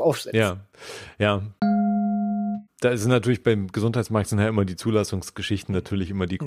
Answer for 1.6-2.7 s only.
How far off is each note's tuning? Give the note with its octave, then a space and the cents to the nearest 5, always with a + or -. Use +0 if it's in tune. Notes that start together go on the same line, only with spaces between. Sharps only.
G#3 -5 F5 +0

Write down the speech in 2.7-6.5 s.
da ist natürlich beim Gesundheitsmarkt sind ja immer die Zulassungsgeschichten natürlich immer die hm.